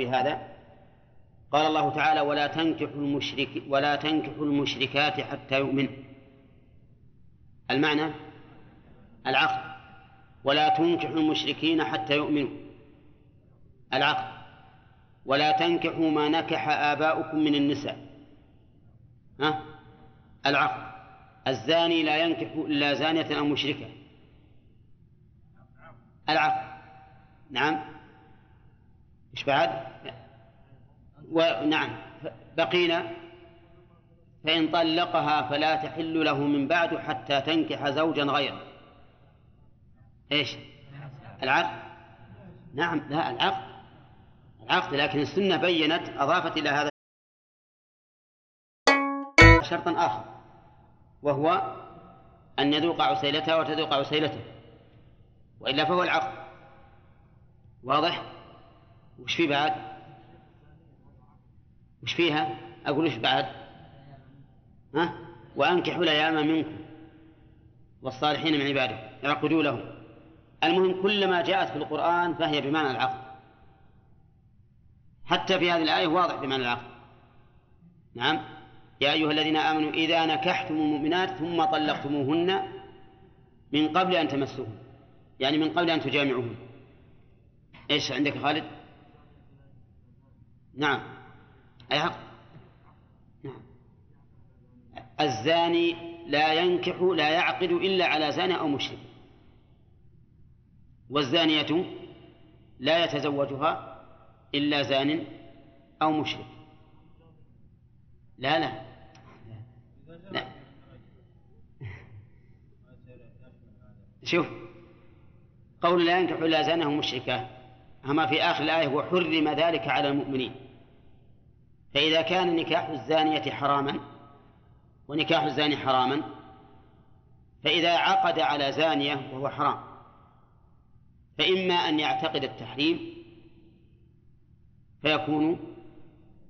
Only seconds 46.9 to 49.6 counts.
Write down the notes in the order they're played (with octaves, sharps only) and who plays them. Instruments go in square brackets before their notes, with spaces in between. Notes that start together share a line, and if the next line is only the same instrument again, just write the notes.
[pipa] C#4
[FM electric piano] G#1 A#6 C#7 [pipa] E4 B4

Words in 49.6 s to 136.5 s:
شرطا آخر وهو أن يذوق عسيلتها وتذوق عسيلته وإلا فهو العقد واضح؟ وش في بعد؟ وش فيها؟ أقول وش بعد؟ ها؟ وأنكحوا الأيام منكم والصالحين من عباده يعقدوا لهم. المهم كلما جاءت في القرآن فهي بمعنى العقد حتى في هذه الآية واضح بمعنى العقد نعم. يا أيها الذين آمنوا إذا نكحتم المؤمنات ثم طلقتموهن من قبل أن تمسوهن. يعني من قبل أن تجامعوهن. إيش عندك خالد؟ نعم. أي عقد نعم. الزاني لا ينكح لا يعقد إلا على زاني أو مشرك. والزانية لا يتزوجها إلا زان أو مشرك. لا لا. لا. شوف قول لا ينكح إلا زانه مشركة أما في آخر الآية وحرم ذلك على المؤمنين. فإذا كان نكاح الزانية حراما ونكاح الزاني حراما فإذا عقد على زانية وهو حرام. فإما أن يعتقد التحريم فيكون